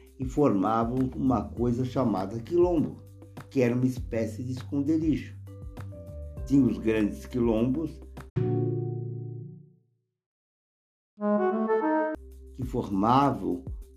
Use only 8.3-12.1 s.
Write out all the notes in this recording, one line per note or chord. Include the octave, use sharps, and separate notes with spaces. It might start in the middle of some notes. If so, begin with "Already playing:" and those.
A#2 D3 F3 F#4
G#3
F#4
A3
A4
D#4